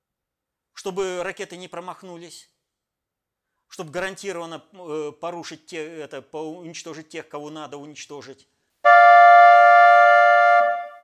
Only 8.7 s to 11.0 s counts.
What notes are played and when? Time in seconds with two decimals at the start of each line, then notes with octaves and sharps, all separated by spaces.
8.85 D5 F5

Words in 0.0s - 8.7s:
чтобы ракеты не промахнулись. чтобы гарантированно э, порушить те, это, уничтожить тех, кого надо уничтожить.